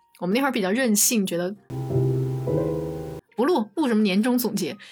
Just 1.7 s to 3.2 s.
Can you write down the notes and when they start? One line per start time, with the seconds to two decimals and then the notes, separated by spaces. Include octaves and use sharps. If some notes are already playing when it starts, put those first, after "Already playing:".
Already playing: C#2 C3 E3
1.90 C#2 C3 E3
2.47 D#2 C#3 E3 B4
2.57 C5
2.68 B4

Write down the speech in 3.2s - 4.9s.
不录录什么年终总结。